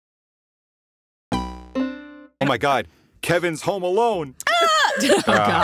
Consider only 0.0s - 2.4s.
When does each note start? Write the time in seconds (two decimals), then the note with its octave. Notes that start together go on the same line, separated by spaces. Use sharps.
1.32 B1 G5 B5
1.75 C4 D4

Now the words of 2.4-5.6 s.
Oh my God, Kevin's home alone. Ah! oh ah,